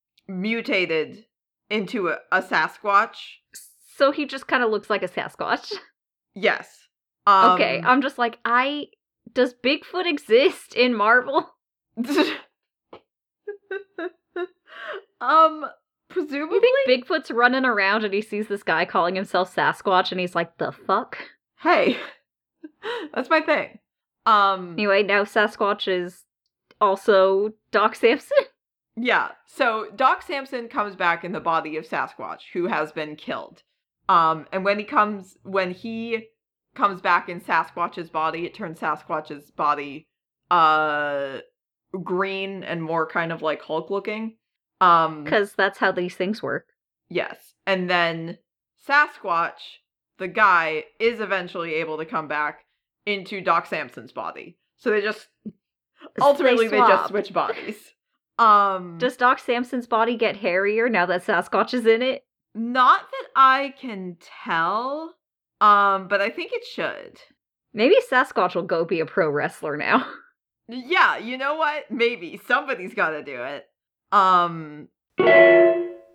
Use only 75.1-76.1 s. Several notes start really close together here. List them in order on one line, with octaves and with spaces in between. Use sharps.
F#4 A#4 E5 C#5 F4